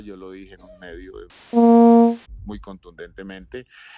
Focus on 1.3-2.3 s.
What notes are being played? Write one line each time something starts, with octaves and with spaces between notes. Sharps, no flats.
A#3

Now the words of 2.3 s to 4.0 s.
muy contundentemente.